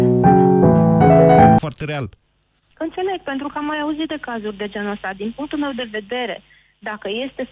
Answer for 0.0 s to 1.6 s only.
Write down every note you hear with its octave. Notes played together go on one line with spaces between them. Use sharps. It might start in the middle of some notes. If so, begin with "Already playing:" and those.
Already playing: B2 F#3
C#3 F#3 G5
A2 E3
C#3 E3 F#5
E5
B4
F#5
A2 E3 G5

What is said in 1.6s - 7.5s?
foarte real. Înțeleg, pentru că am mai auzit de cazuri de genul ăsta. Din punctul meu de vedere, dacă este